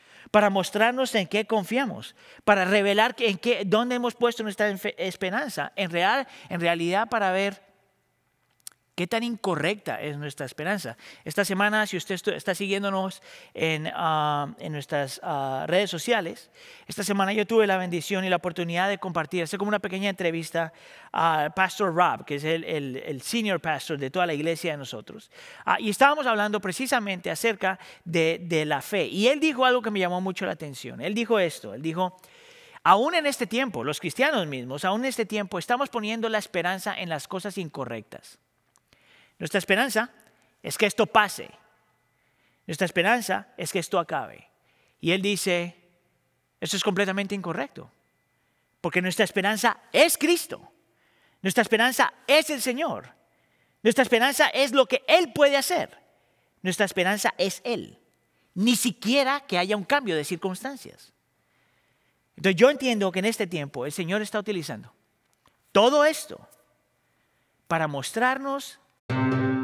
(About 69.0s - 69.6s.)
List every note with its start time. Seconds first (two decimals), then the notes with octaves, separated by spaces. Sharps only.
69.10 C3
69.32 C3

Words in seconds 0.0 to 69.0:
para mostrarnos en qué confiamos, para revelar en qué, dónde hemos puesto nuestra esperanza, en, real, en realidad para ver ¿Qué tan incorrecta es nuestra esperanza? Esta semana, si usted está siguiéndonos en, ah, en nuestras ah, redes sociales, esta semana yo tuve la bendición y la oportunidad de compartir, hacer como una pequeña entrevista al Pastor Rob, que es el, el, senior pastor de toda la iglesia de nosotros. Ah, y estábamos hablando precisamente acerca de, de la fe. Y él dijo algo que me llamó mucho la atención. Él dijo esto, él dijo, aún en este tiempo, los cristianos mismos, aún en este tiempo, estamos poniendo la esperanza en las cosas incorrectas. Nuestra esperanza es que esto pase. Nuestra esperanza es que esto acabe. Y él dice, esto es completamente incorrecto. Porque nuestra esperanza es Cristo. Nuestra esperanza es el Señor. Nuestra esperanza es lo que Él puede hacer. Nuestra esperanza es Él. Ni siquiera que haya un cambio de circunstancias. Entonces yo entiendo que en este tiempo el Señor está utilizando todo esto para mostrarnos